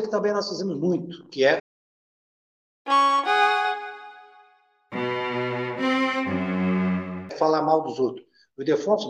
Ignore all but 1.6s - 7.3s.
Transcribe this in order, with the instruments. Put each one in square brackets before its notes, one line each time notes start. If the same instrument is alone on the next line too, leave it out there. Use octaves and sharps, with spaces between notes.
[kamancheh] C#4 C#6
G#4 F#5
[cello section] B2
C4
F#2